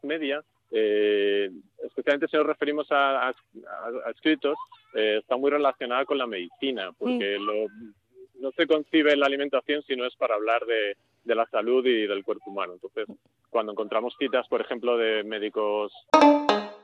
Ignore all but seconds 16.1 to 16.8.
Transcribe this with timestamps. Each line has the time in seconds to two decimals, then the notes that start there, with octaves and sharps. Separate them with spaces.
16.14 D#4
16.21 D4
16.49 G#3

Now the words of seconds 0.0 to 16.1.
Media, eh, especialmente si nos referimos a, a- a- a escritos, eh, está muy relacionada con la medicina, porque lo- no se concibe la alimentación si no es para hablar de, de la salud y del cuerpo humano. Entonces, cuando encontramos citas, por ejemplo, de médicos